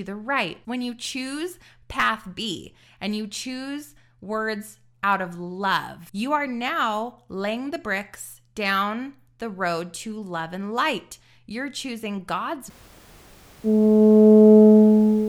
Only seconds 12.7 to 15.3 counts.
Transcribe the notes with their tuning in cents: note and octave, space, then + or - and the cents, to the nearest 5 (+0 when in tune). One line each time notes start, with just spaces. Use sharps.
A3 -45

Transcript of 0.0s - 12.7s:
the right. When you choose path B and you choose words out of love, you are now laying the bricks down the road to love and light. You're choosing God's